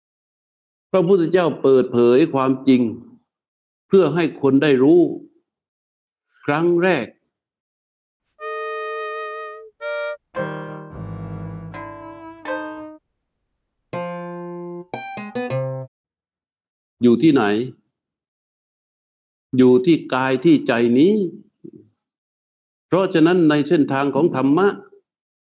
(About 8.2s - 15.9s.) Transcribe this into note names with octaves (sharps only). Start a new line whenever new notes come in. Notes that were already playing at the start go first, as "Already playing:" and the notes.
A4 D#5
A#4 D5
D#3 F3 G3 C5
G#1 E3
D3 E4
D#4 A4 B4 C5
F3
G5
G#3
B3
C3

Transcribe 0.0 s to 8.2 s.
พระพุทธเจ้าเปิดเผยความจริงเพื่อให้คนได้รู้ครั้งแรก